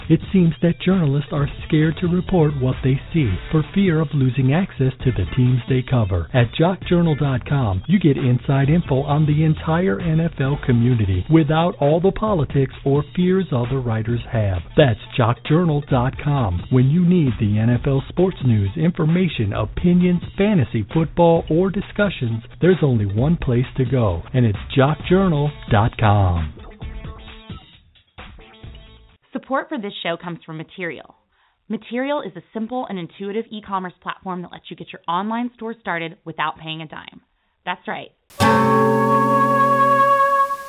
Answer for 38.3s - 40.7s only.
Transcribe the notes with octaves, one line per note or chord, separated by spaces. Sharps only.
C3 A3 C#4 C#5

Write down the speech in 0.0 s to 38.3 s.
It seems that journalists are scared to report what they see for fear of losing access to the teams they cover. At jockjournal.com, you get inside info on the entire NFL community without all the politics or fears other writers have. That's jockjournal.com. When you need the NFL sports news, information, opinions, fantasy, football, or discussions, there's only one place to go, and it's jockjournal.com. Support for this show comes from Material. Material is a simple and intuitive e commerce platform that lets you get your online store started without paying a dime. That's right,